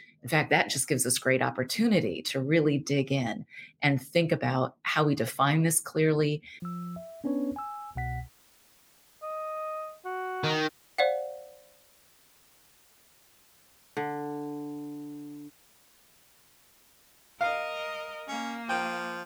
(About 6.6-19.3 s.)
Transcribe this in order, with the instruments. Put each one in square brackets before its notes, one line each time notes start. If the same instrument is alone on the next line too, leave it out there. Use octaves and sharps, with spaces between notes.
[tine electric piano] F3 E6
E5
B3 C#4 D4 B4 C#5
G#5 E6
C2 B2 F#5 B6
[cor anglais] D#5
F#4
[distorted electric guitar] D#3
[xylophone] C5 D5 F5 F#5
[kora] D3
[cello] A#4 D#5 [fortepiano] F5
[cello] A#3 [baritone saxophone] C#4
[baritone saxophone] F3 [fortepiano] G5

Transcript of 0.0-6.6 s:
In fact, that just gives us great opportunity to really dig in and think about how we define this clearly,